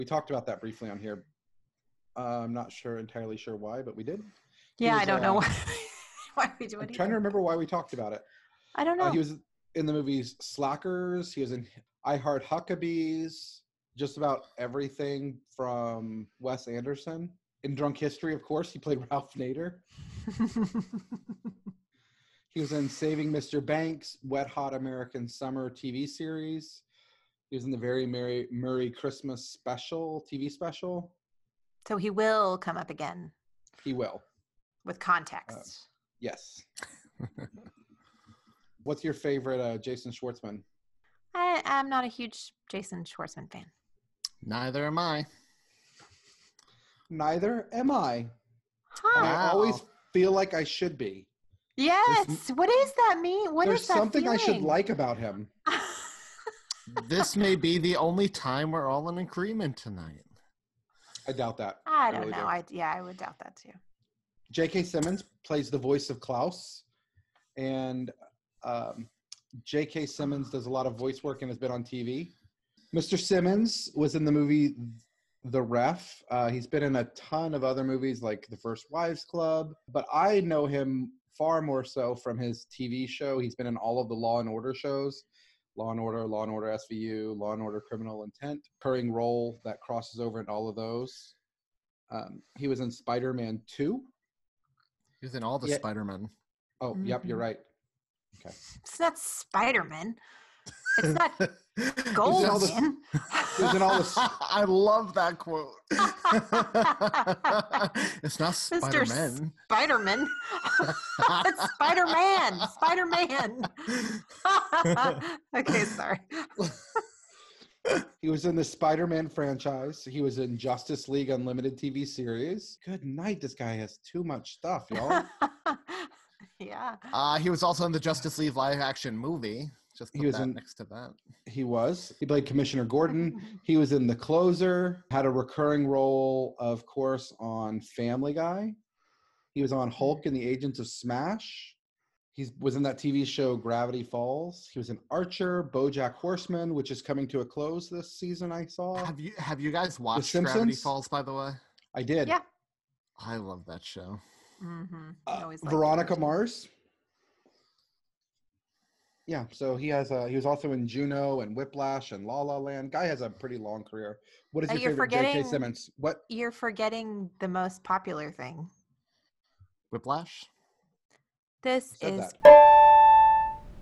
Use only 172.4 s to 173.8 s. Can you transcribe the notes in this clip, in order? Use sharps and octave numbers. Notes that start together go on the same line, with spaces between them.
D5 A5